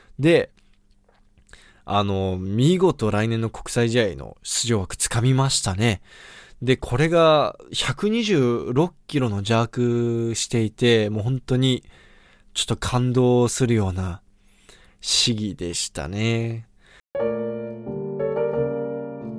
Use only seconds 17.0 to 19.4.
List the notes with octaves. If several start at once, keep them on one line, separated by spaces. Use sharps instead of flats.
C#5
A#2 A3 A#4 D5
D3 G3 A#3
A4 C#5
A#4 D5
C#3 G3 A#3 A#4 D5
A#2 A3